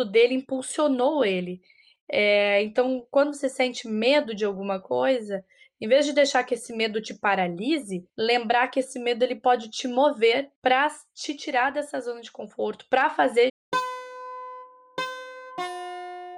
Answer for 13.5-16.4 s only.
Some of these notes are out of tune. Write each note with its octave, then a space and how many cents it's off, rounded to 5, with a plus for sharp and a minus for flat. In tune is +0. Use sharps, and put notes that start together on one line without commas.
B4 +40
C5 -35
F4 +45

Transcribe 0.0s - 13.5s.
dele impulsionou ele. É, então, quando você sente medo de alguma coisa, em vez de deixar que esse medo te paralise, lembrar que esse medo ele pode te mover para te tirar dessa zona de conforto, para fazer